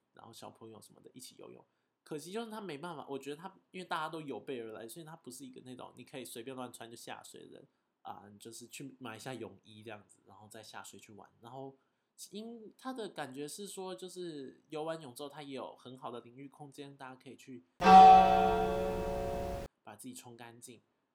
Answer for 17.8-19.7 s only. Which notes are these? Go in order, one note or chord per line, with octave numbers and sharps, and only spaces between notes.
F3 F#3 A4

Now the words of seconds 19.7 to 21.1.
把自己冲干净。